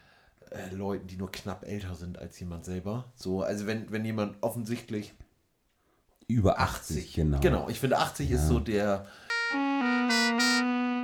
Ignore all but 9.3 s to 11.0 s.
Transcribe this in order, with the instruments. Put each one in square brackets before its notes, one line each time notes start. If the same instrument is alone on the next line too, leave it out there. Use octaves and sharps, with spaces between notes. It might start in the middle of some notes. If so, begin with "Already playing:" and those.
Already playing: [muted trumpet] A#4
[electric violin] C#4
[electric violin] B3 [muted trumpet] A#4
[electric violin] A#3 [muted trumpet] B4
[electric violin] B3 [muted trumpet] A#4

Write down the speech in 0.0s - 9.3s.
äh, Leuten, die nur knapp älter sind als jemand selber. So, also wenn, wenn jemand offensichtlich über 80, genau. Genau, ich finde 80 ist so der,